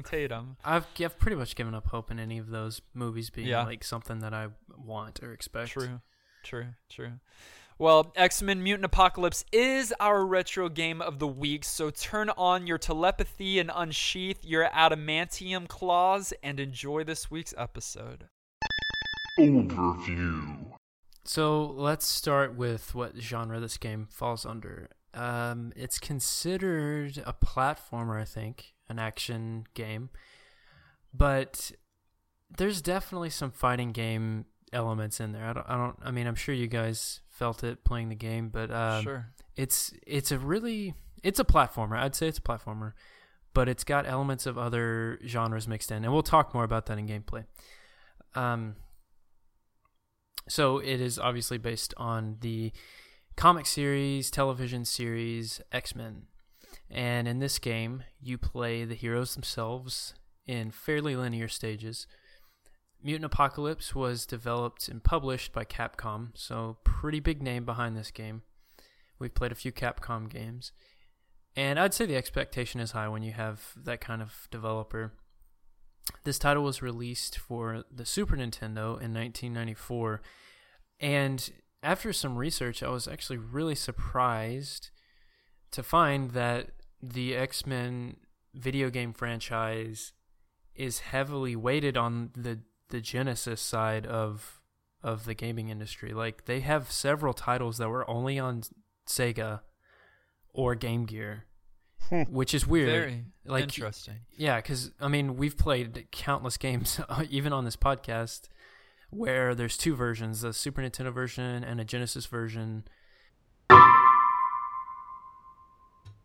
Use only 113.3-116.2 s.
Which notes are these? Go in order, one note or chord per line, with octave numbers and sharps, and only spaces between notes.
B5 C6 D6 E6 A6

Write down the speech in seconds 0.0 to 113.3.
Tatum. I've I've pretty much given up hope in any of those movies being Yeah. like something that I want or expect. True, true, true. Well, X Men Mutant Apocalypse is our retro game of the week, so turn on your telepathy and unsheath your adamantium claws and enjoy this week's episode. Overview. So let's start with what genre this game falls under. Um, it's considered a platformer, I think, an action game, but there's definitely some fighting game elements in there. I don't, I don't. I mean, I'm sure you guys felt it playing the game, but um, sure. it's it's a really it's a platformer. I'd say it's a platformer, but it's got elements of other genres mixed in, and we'll talk more about that in gameplay. Um, so it is obviously based on the comic series, television series X Men, and in this game you play the heroes themselves in fairly linear stages. Mutant Apocalypse was developed and published by Capcom, so pretty big name behind this game. We've played a few Capcom games, and I'd say the expectation is high when you have that kind of developer. This title was released for the Super Nintendo in 1994, and after some research, I was actually really surprised to find that the X Men video game franchise is heavily weighted on the the Genesis side of of the gaming industry. Like they have several titles that were only on Sega or Game Gear, hmm. which is weird. Very like interesting. yeah, because I mean we've played countless games, even on this podcast, where there's two versions: a Super Nintendo version and a Genesis version,